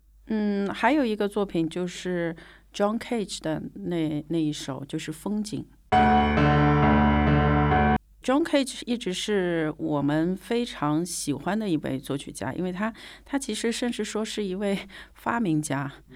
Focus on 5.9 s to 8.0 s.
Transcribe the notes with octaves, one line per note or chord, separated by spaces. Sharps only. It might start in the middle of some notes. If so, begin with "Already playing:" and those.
D2 F#5
D3
D2
D3
D2 F#5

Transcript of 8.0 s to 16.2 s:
John Cage 一直是我们非常喜欢的一位作曲家，因为他 他其实甚至说是一位发明家。